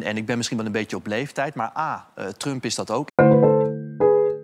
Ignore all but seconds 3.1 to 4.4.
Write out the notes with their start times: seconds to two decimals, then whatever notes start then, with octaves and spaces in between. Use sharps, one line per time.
3.19 D3 A3 E4 C5
3.31 B4
3.43 A4 C5
4.00 G#4 B4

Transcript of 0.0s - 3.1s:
En ik ben misschien wel een beetje op leeftijd. Maar A, eh, Trump is dat ook.